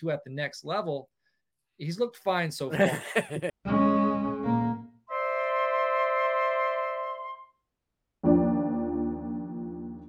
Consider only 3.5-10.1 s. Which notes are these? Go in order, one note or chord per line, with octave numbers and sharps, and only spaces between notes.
G#3 C#4
A#2 A#3
C5 D5 E5 C6
D#2 F3 D4